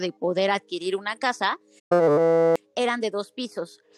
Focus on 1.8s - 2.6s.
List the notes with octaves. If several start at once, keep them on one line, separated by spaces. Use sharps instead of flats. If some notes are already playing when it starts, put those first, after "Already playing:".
F3
E3
D3
E3